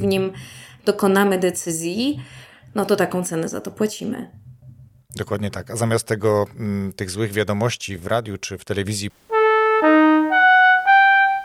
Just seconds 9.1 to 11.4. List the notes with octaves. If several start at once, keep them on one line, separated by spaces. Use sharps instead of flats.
A4
D#4
F#5
G5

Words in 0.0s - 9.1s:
w nim dokonamy decyzji, no to taką cenę za to płacimy. Dokładnie tak. A zamiast tego, mm, tych złych wiadomości w radiu czy w telewizji,